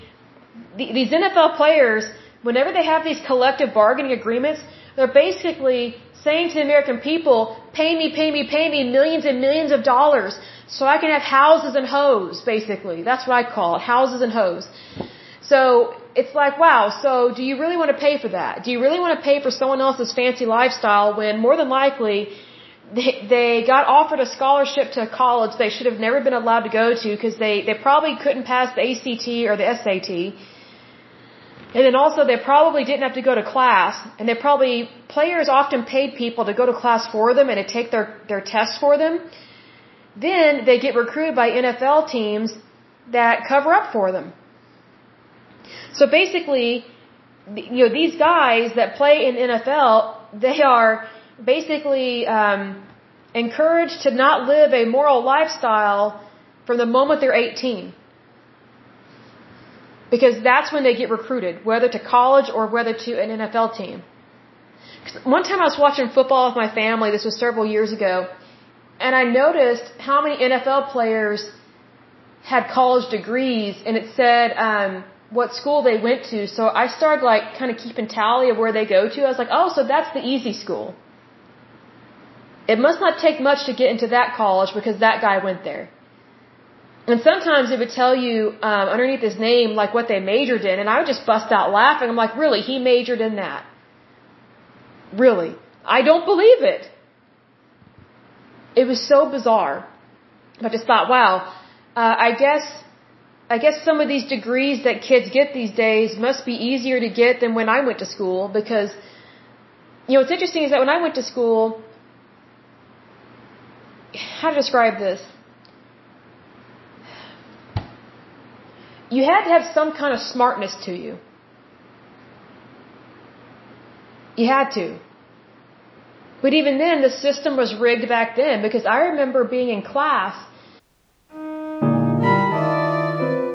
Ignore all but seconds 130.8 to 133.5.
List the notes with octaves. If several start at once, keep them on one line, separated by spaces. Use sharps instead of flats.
D#4
A#2 D3 G#3 E4 G#4
G3 A#4 B5
D#3 E4 F4 D5 D#5 A5
C4 F4 B4 C5